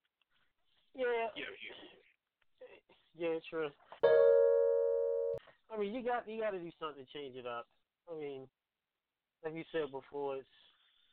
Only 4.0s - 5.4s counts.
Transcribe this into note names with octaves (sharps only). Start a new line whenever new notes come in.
A#4 C#5 D#5